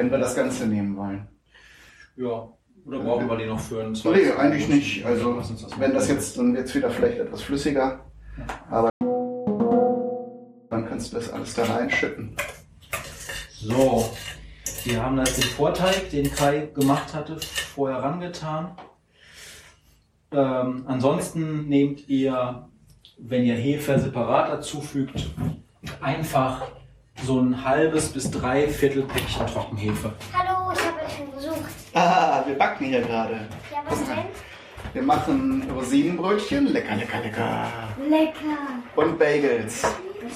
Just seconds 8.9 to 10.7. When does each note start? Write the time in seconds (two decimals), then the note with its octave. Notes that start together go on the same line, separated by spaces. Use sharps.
9.01 B3
9.47 G#3
9.60 A#3
9.71 B3